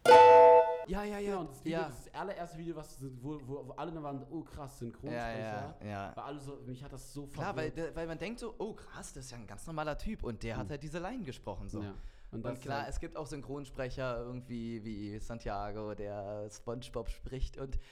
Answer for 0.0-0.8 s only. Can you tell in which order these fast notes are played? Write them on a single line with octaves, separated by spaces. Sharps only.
F5 B4 A5 E5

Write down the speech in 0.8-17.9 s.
ja, ja, ja, Genau, das, Video, ja. das das allererste Video, was, wo, wo, wo alle dann waren, oh krass, Synchronsprecher. Ja, ja, ja. Weil alle so, mich hat das so Klar, weil, verwirrt. weil man denkt so, oh krass, das ist ja ein ganz normaler Typ und der hat halt diese Line gesprochen so. Hm. Ja. Und Und, klar, halt- es gibt auch Synchronsprecher irgendwie wie Santiago, der SpongeBob spricht und